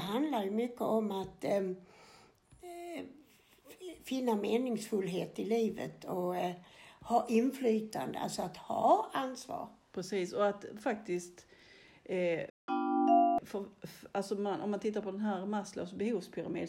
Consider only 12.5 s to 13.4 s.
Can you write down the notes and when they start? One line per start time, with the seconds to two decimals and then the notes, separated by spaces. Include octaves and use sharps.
12.68 B3 D4 F4 G5
13.08 F5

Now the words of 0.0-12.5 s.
handlar ju mycket om att ehm, eh, finna meningsfullhet i livet och eh, ha inflytande, alltså att ha ansvar. Precis, och att faktiskt Eh,